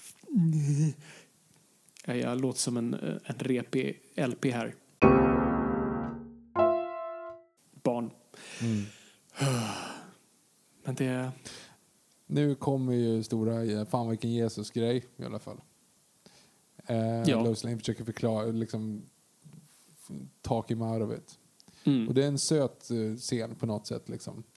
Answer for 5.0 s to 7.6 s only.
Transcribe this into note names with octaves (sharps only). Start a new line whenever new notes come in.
D#1 C#2 C4 G4 C#6 D#7
F4 E5